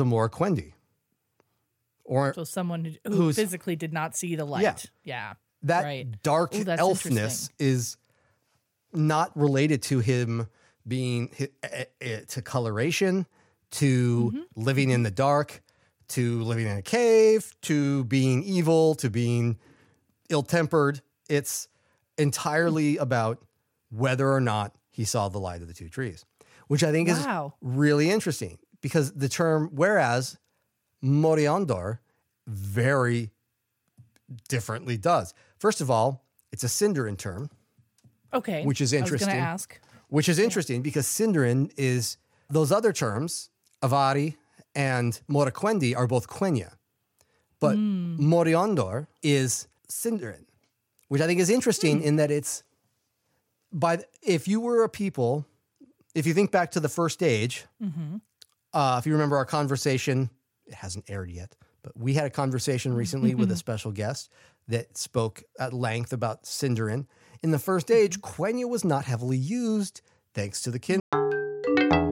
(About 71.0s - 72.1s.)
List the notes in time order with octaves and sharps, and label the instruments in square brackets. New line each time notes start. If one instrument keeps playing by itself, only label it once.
[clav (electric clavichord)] D3 [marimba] G#4 G5
[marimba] G6
D4 B4
[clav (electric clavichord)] F#4 C5
[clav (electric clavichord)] E2 D#3 E5 [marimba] G#4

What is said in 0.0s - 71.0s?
Moriquendi. Or So someone who, who physically did not see the light. Yeah. Yeah. that right. dark Ooh, elfness is not related to him being hi- eh, eh, to coloration, to living in the dark to living in a cave to being evil to being ill tempered. It's entirely about whether or not he saw the light of the two trees, which I think Wow. is really interesting because the term whereas Moriondor very differently does. First of all, it's a Sindarin term, Okay. Which is I was interesting. going to ask. which is interesting because Sindarin is those other terms, Avari and Moriquendi, are both Quenya. But hmm. Moriondor is Sindarin, which I think is interesting hmm. in that it's by if you were a people, if you think back to the first age, mm-hmm. Uh, if you remember our conversation, it hasn't aired yet, but we had a conversation recently with a mm-hmm. special guest that spoke at length about Sindarin. In the first age, mm-hmm. Quenya was not heavily used thanks to the mm-hmm.